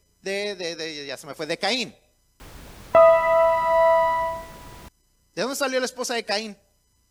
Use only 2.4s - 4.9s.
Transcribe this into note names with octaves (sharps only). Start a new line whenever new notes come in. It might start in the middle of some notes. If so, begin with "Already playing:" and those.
E5 B5 D#6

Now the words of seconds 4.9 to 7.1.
¿De dónde salió la esposa de Caín?